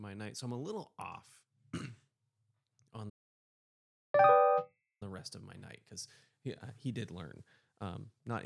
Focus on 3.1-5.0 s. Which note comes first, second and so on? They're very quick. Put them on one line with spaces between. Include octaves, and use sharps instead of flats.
D5 G5 D#6 B4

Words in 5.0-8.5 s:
the rest of my night because he uh, he did learn, um, not